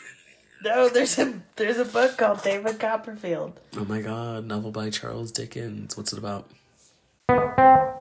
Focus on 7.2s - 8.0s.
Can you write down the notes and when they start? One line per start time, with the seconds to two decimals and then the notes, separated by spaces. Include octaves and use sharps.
7.29 B3
7.58 C4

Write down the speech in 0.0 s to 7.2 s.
no, there's a there's a book called David Copperfield, Oh my God! Novel by Charles Dickens. What's it about?